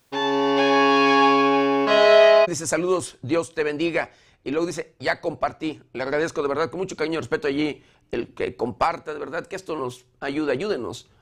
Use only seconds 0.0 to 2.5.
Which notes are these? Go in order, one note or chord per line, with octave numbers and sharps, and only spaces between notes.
C#3 A5
C#5 G#5
G#3 D#5 E5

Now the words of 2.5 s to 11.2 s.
Dice saludos, Dios te bendiga. Y luego dice, ya compartí. Le agradezco de verdad con mucho cariño y respeto allí el que comparta, de verdad que esto nos ayuda, ayúdenos.